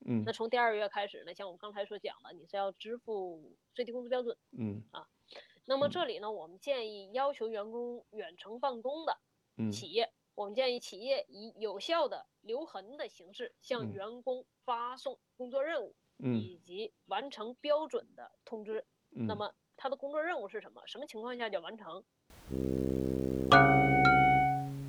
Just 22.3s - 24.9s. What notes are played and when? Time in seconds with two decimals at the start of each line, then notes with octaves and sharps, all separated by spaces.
22.50 C2
23.52 C#3 F#5 D6 F#6
24.05 F6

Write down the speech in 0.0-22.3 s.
嗯，那从第二个月开始呢，像我们刚才所讲的，你是要支付最低工资标准。嗯啊，那么这里呢，我们建议要求员工远程办公的企业，我们建议企业以有效的留痕的形式向员工发送工作任务，以及完成标准的通知。那么他的工作任务是什么？什么情况下叫完成？